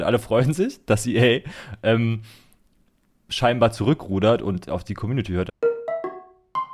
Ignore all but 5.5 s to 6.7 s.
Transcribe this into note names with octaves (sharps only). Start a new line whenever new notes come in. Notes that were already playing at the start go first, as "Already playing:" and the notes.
A#4
E5
F#4
C6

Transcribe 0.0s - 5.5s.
Alle freuen sich, dass EA ähm, scheinbar zurückrudert und auf die Community hört.